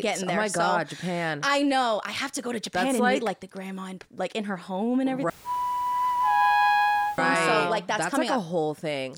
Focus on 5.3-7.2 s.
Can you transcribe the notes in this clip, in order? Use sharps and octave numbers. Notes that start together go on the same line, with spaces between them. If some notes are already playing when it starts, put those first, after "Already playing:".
B5
G#5